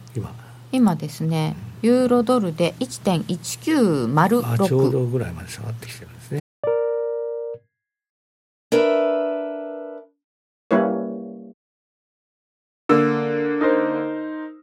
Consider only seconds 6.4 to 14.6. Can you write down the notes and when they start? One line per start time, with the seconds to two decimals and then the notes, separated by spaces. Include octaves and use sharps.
6.64 A#4 D5
8.72 D4 A#4 B4 E5
10.71 G3 A#3 C#4 E4 B4 C#5
12.89 D3 A#3 E6
13.61 D#4 A#4 C5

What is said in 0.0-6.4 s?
今。今ですね。ユーロドルで1.1906ちょうどぐらいまで下がってきてるんですね。